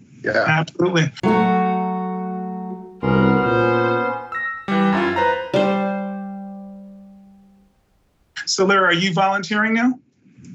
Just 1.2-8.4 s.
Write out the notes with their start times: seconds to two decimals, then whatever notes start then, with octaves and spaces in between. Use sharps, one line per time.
1.23 F#3 A3 F#4
3.03 C2 B3 C#4 F#4 A#4 C6
3.45 A#2 C5
4.32 E6 A#6
4.68 E3 G3
4.92 F#2 E4 F4
5.16 B4 C5 A#5
5.54 G3 C5